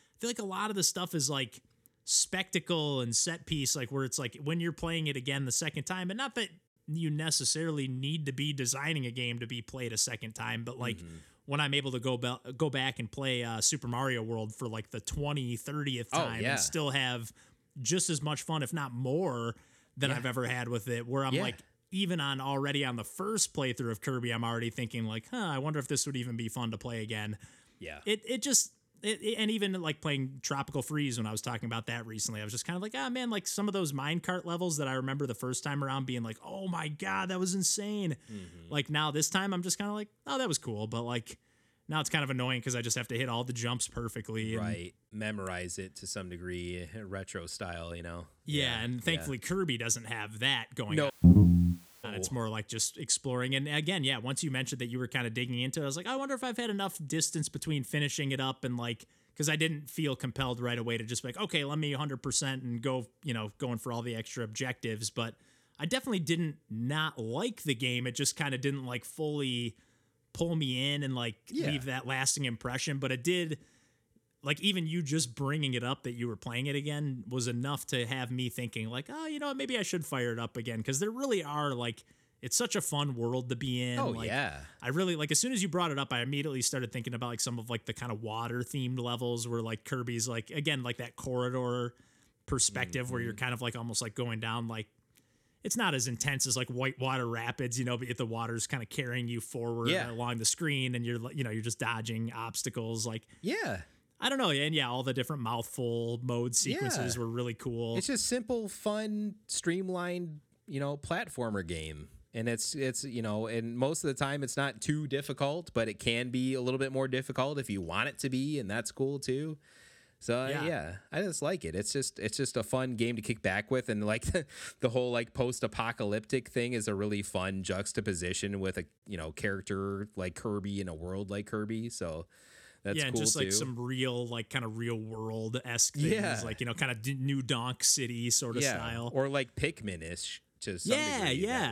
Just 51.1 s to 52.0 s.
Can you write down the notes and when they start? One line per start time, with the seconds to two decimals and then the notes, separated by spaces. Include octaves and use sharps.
51.24 F2
51.30 G2
51.36 G#2
51.41 F2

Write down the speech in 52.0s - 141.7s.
on. It's more like just exploring. And again, yeah, once you mentioned that you were kind of digging into it, I was like, I wonder if I've had enough distance between finishing it up and like because I didn't feel compelled right away to just be like, okay, let me 100% and go, you know, going for all the extra objectives. But I definitely didn't not like the game. It just kind of didn't like fully pull me in and like Yeah. leave that lasting impression. But it did like even you just bringing it up that you were playing it again was enough to have me thinking like oh you know what maybe i should fire it up again because there really are like it's such a fun world to be in Oh like, yeah. i really like as soon as you brought it up i immediately started thinking about like some of like the kind of water themed levels where like kirby's like again like that corridor perspective where Mm-hmm. you're kind of like almost like going down like it's not as intense as like whitewater rapids, you know, but the water's kind of carrying you forward Yeah. along the screen and you're you know, you're just dodging obstacles like Yeah. I don't know, and yeah, all the different mouthful mode sequences Yeah. were really cool. It's just simple, fun, streamlined, you know, platformer game. And it's it's you know, and most of the time it's not too difficult, but it can be a little bit more difficult if you want it to be, and that's cool too. So uh, Yeah. yeah. I just like it. It's just it's just a fun game to kick back with, and like the whole like post-apocalyptic thing is a really fun juxtaposition with a you know character like Kirby in a world like Kirby. So that's yeah, cool just too. like some real, like kind of real world esque things, Yeah. like you know, kind of d- New Donk City sort of yeah, style. or like Pikmin-ish to some Yeah, degree yeah.